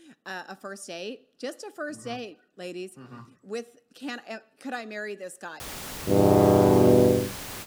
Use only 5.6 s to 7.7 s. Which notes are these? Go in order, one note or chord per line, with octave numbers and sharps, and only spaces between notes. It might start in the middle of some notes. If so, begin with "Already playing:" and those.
E2 G2 B2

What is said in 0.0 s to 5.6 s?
uh, a first date, just a 1st mm-hmm. date, ladies, mm-hmm. with can uh, could I marry this guy?